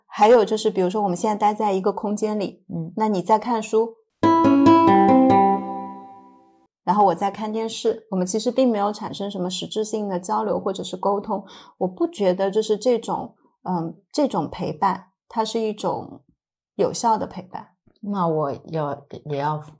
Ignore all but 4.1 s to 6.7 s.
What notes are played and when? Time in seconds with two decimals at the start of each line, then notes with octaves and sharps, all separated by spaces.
4.23 E4
4.44 C#4
4.66 E4
4.87 G3
5.08 C4
5.30 G3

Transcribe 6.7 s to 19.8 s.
然后我在看电视，我们其实并没有产生什么实质性的交流或者是沟通。我不觉得就是这种，嗯，这种陪伴，它是一种有效的陪伴，那我要也要